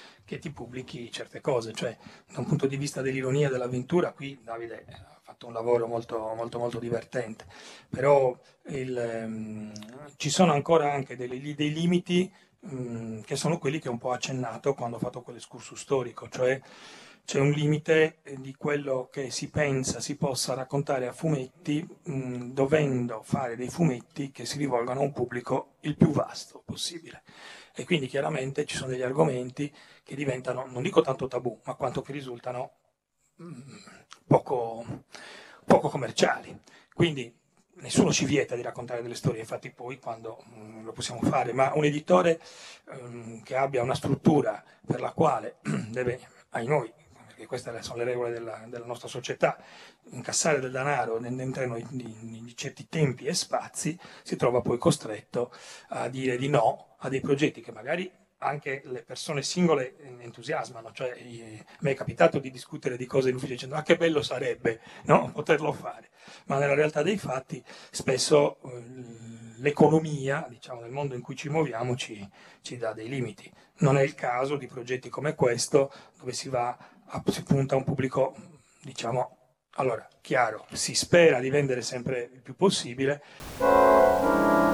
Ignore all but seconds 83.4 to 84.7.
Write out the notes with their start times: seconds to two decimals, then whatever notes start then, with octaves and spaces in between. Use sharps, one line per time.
83.61 F#3 A3 C#4 B4 C5
84.22 F3 G#3 C#4 D4 E4 A#4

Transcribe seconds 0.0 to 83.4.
che ti pubblichi certe cose, cioè da un punto di vista dell'ironia e dell'avventura, qui Davide ha fatto un lavoro molto, molto, molto divertente, però il, ehm, ci sono ancora anche dei, dei limiti mm, che sono quelli che ho un po' accennato quando ho fatto quell'escursus storico, cioè c'è un limite eh, di quello che si pensa si possa raccontare a fumetti, mh, dovendo fare dei fumetti che si rivolgano a un pubblico il più vasto possibile. E quindi chiaramente ci sono degli argomenti che diventano, non dico tanto tabù, ma quanto che risultano mh, poco, poco commerciali. Quindi nessuno ci vieta di raccontare delle storie, infatti poi quando mh, lo possiamo fare, ma un editore ehm, che abbia una struttura per la quale deve, ai noi, perché queste sono le regole della, della nostra società, incassare del denaro all'interno di, di- di certi tempi e spazi, si trova poi costretto a dire di no a dei progetti che magari anche le persone singole entusiasmano, cioè eh, a me è capitato di discutere di cose in ufficio dicendo ah che bello sarebbe no, poterlo fare, ma nella realtà dei fatti spesso eh, l'economia, diciamo, nel mondo in cui ci muoviamo ci, ci dà dei limiti. Non è il caso di progetti come questo dove si va si punta a un pubblico, diciamo, allora, chiaro, si spera di vendere sempre il più possibile,